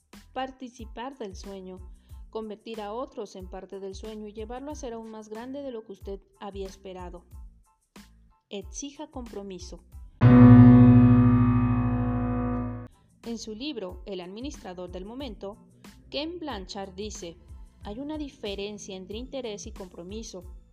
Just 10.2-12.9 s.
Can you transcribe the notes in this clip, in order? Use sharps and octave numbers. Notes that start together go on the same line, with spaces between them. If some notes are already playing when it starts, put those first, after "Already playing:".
A1 B2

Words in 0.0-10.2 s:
participar del sueño, convertir a otros en parte del sueño y llevarlo a ser aún más grande de lo que usted había esperado. Exija compromiso.